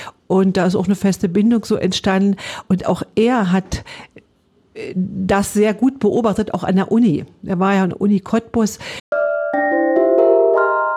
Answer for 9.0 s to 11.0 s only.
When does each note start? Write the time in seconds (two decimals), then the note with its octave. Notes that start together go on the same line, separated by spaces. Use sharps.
9.12 D5 E5 F6
9.53 D4 D5 G5 A#6
9.71 E4 C5
9.96 F4 G4 C5 E5
10.18 G4 G#4 A#4 E5 F5
10.54 D#5 G#5 A#5 C6 F6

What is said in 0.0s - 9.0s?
Und da ist auch eine feste Bindung so entstanden. Und auch er hat äh, das sehr gut beobachtet, auch an der Uni. Er war ja an der Uni Cottbus,